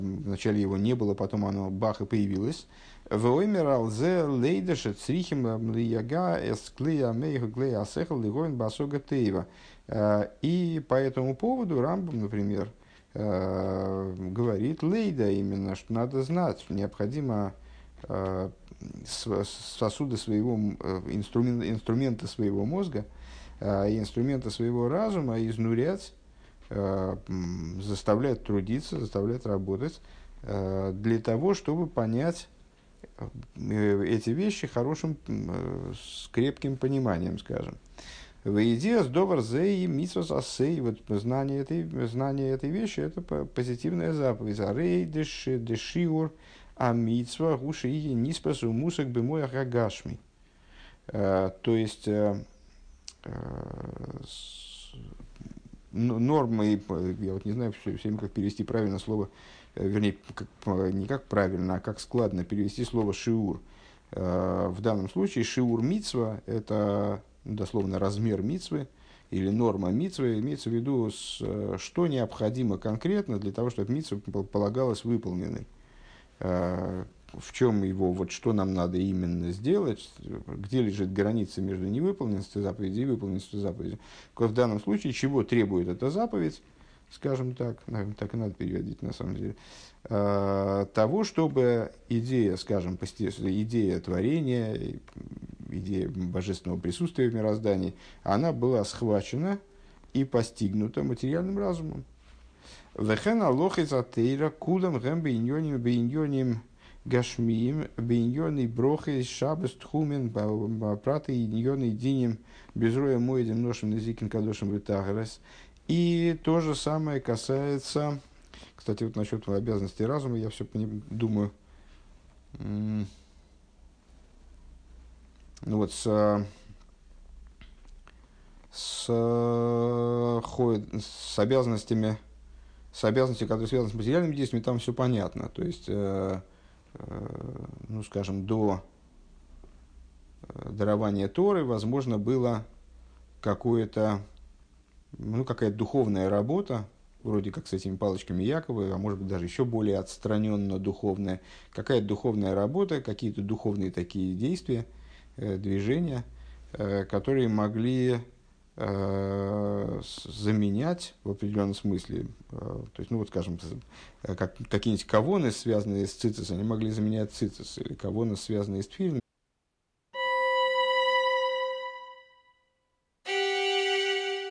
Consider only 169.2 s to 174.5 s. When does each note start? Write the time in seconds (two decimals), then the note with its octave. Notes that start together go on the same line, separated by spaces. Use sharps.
170.16 C5 B5
173.26 G4 F#5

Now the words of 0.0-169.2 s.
вначале его не было, потом оно бах и появилось. Воймерал зе лейдеше црихим лияга эсклея мейх глея асехал лигоин басога тейва. А, и по этому поводу Рамбам, например, говорит Лейда именно, что надо знать, необходимо сосуды своего, инструмента, инструмента своего мозга– Э, инструмента своего разума изнурять, э, заставлять трудиться, заставлять работать, э, для того, чтобы понять эти вещи хорошим, с крепким пониманием, скажем. В идее с довар зей митсос асей, вот знание этой, знание этой вещи, это позитивная заповедь. Арей дешиур а митсва гуши и ниспасу мусак бемоя хагашми. То есть, Э, нормы, я вот не знаю все, время, как перевести правильно слово, э, вернее, как, не как правильно, а как складно перевести слово «шиур». Э, в данном случае шиур мицва– это дословно размер мицвы или норма мицвы, имеется в виду, что необходимо конкретно для того, чтобы мицва полагалась выполненной в чем его, вот что нам надо именно сделать, где лежит граница между невыполненностью заповеди и выполненностью заповеди. В данном случае, чего требует эта заповедь, скажем так, наверное, так и надо переводить на самом деле, э, того, чтобы идея, скажем, идея творения, идея божественного присутствия в мироздании, она была схвачена и постигнута материальным разумом. Вехен алохи затейра кулам гэм бейньоним бейньоним Гашмиим, Бейньоный Брохи, Шабас, Тхумен, Праты, Иньоный Диним, Безроя Моедем, Ношем, Незикин, Кадошем, Витагрес. И то же самое касается, кстати, вот насчет обязанностей разума, я все думаю, ну вот с, с, с обязанностями, с обязанностями, которые связаны с материальными действиями, там все понятно. То есть, э, Э, ну, скажем, до э, дарования Торы, возможно, было какое-то, ну, какая-то духовная работа, вроде как с этими палочками Якова, а может быть даже еще более отстраненно духовная, какая-то духовная работа, какие-то духовные такие действия, э, движения, которые могли Э, заменять в определенном смысле, э, то есть, ну вот, скажем, э, как, какие-нибудь кавоны, связанные с цицис, они могли заменять цицис, или кавоны, связанные с тфилин,